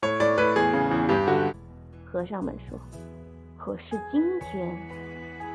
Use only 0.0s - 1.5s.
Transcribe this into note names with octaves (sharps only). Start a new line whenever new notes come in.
A2 C#5
A2 D5
A2 B4
E2 G#4
C#3
E2
G2 G4
D3 F#4